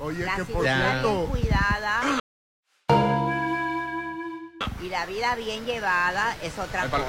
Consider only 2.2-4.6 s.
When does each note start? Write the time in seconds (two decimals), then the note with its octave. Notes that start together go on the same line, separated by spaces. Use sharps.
2.89 C#2 E4 A#4 F5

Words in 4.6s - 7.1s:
y la vida bien llevada es otra Para cosa.